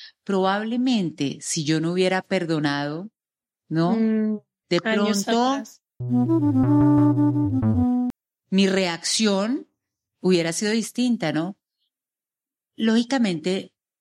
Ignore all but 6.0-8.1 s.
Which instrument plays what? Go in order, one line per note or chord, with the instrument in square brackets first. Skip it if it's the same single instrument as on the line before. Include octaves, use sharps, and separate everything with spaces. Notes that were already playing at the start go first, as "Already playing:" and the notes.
Already playing: [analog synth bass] B2
[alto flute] B3
E4
D4
[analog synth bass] A2
[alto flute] C4
[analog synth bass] B2 [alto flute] D4
[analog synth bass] C3
B2
[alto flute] D4
D4
[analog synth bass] G2
[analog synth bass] A2 [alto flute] C4
[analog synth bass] A2 [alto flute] A3
[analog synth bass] F#2 [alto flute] B3